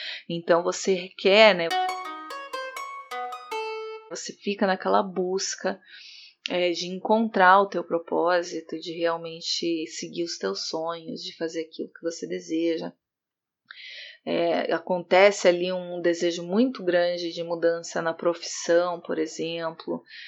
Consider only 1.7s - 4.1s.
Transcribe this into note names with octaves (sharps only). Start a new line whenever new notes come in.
F#4
C#6
D#4
C#5
C5
C#6
B3
D#6
A4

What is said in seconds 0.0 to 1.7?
Então você quer, né?